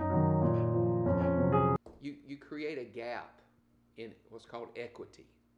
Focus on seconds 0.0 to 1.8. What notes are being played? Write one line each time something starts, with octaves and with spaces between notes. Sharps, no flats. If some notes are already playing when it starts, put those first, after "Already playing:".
Already playing: F#2 D#4
D#3 F#3
A#2
F3
F2 C#4
C#4
C3 F#3
G#4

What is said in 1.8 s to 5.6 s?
you, you create a gap in what's called equity.